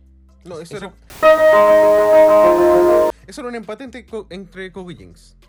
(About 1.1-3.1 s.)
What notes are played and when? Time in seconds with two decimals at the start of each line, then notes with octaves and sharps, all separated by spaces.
1.23 D#4 D#5
1.37 D#4
1.53 G#3
1.68 D#4
1.83 G#3
1.98 G#3
2.13 D#4
2.28 G#3
2.43 F3
2.58 F3
2.73 F3
2.89 A#3